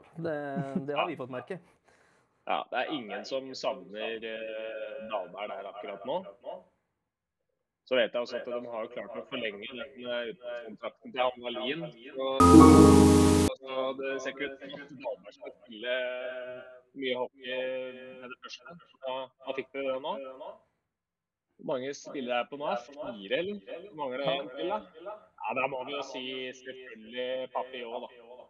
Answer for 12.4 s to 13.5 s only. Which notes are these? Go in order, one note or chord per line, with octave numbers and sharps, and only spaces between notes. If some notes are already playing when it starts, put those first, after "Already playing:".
Already playing: F2 D#6
D#3
C#6
G#3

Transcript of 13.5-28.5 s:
så, det ser ikke ut som at Dalberg skal spille mye hockey med det første. Hva fikk dere nå? Hvor mange spillere er på nå? Fire, eller? Mangler det én til, da? Ja, Da må vi jo si selvfølgelig Papillon, da.